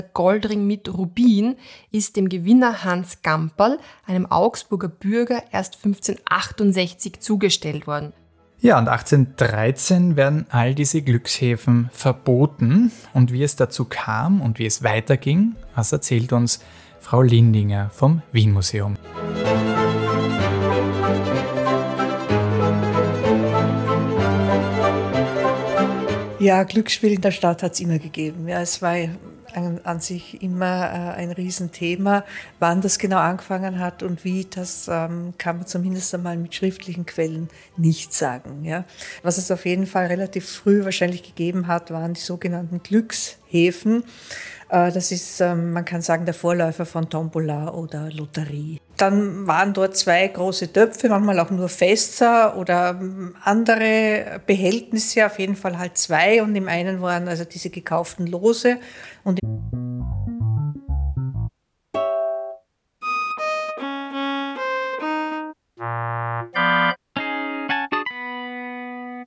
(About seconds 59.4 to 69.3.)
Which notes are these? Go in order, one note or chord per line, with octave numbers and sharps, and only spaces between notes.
A2
A1
B2
B1
G1
A#3
A2
D3
C#4
C#2
C3
A1
G4 C#5 E5
D#6
D#5
C#4
C#4
C5
D#4
A#2
F3 B3 D5 F5 B5 G6
C#4 D#4 G#4
C#4 F#5 G#5 A5
D4 F#4 G#4 A5 D#6
B3 B5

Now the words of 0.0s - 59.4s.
Goldring mit Rubin, ist dem Gewinner Hans Gamperl, einem Augsburger Bürger, erst 1568 zugestellt worden. Ja, und 1813 werden all diese Glückshäfen verboten. Und wie es dazu kam und wie es weiterging, das erzählt uns Frau Lindinger vom Wien Museum. Ja, Glücksspiel in der Stadt hat es immer gegeben. Ja, es war an, an sich immer äh, ein Riesenthema. Wann das genau angefangen hat und wie, das ähm, kann man zumindest einmal mit schriftlichen Quellen nicht sagen. Ja. Was es auf jeden Fall relativ früh wahrscheinlich gegeben hat, waren die sogenannten Glückshäfen. Äh, das ist, ähm, man kann sagen, der Vorläufer von Tombola oder Lotterie. Dann waren dort zwei große Töpfe, manchmal auch nur Fässer oder ähm, andere Behältnisse, auf jeden Fall halt zwei. Und im einen waren also diese gekauften Lose und